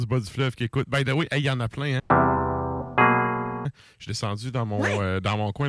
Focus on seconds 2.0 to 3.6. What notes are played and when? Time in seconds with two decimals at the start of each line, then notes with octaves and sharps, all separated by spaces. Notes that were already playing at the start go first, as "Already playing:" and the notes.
2.10 E2 C3 E3 G3
2.98 B2 F#3 A#3 G#4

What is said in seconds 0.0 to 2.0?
du bas du fleuve qui écoute. By the way, hey, il y en a plein,